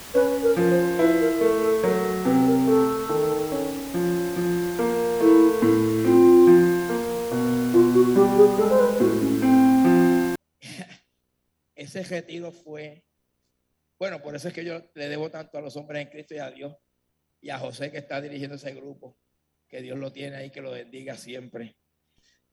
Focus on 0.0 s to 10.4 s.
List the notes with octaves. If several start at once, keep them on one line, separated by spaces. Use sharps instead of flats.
C#4 B4
A#4
F3
C5
E4 B4
A#4
A3 A#4
A4
F#3 A#4
C3 B4
A#4
A3 A4
D#3
C#4
F3
F3
A#3
A3 E4
A2
C4 F4
F3
A#3
B2
B2 F4
F#4
G3 G4
G#4
G#3 A4
C5
B4
A2 F#4
C#4
C4
F3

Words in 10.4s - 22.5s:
Ese retiro fue, bueno, por eso es que yo le debo tanto a los hombres en Cristo y a Dios y a José que está dirigiendo ese grupo. Que Dios lo tiene ahí, que lo bendiga siempre.